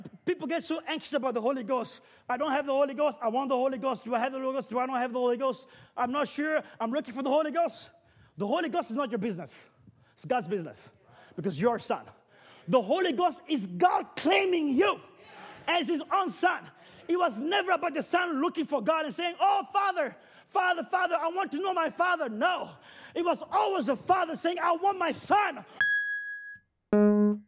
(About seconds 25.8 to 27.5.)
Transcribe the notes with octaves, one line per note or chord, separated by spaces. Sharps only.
G#6
G#3